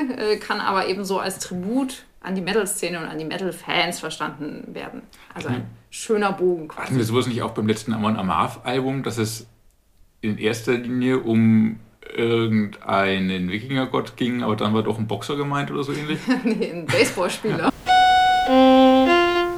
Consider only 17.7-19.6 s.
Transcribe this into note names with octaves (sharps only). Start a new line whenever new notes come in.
F#5
C4
F4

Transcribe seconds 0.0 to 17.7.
äh, kann aber ebenso als Tribut an die Metal-Szene und an die Metal-Fans verstanden werden. Also ein schöner Bogen Hatten quasi. wir sowas nicht auch beim letzten Amon Amarth-Album, dass es in erster Linie um irgendeinen Wikingergott ging, aber dann war doch ein Boxer gemeint oder so ähnlich? nee, ein Baseballspieler.